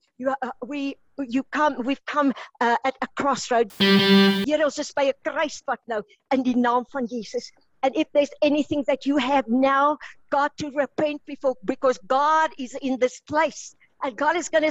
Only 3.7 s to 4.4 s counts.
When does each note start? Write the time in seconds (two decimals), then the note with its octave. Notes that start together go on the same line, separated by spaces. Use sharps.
3.81 G3
3.99 G3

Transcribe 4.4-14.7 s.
Here ons is by 'n kruispunt nou in die naam van Jesus. And if there's anything that you have now, got to repent before because God is in this place and God is going to